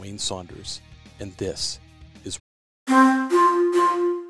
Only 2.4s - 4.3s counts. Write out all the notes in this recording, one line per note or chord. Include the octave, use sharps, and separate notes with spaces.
C4
F4
F4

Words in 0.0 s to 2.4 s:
Wayne Saunders, and this is